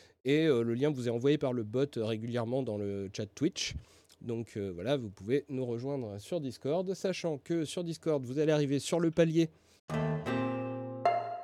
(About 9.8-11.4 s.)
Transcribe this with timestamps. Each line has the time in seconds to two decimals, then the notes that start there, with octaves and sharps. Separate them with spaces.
9.90 D#2 A3
10.26 A#2 C4 G4
11.05 F5